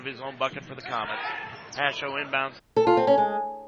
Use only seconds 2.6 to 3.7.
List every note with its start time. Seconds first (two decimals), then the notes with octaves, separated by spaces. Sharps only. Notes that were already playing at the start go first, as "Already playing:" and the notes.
2.76 A4
2.87 F4
2.97 C4
3.07 C#4
3.18 G#3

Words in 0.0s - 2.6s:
his own bucket for the Comets. Pasho inbounds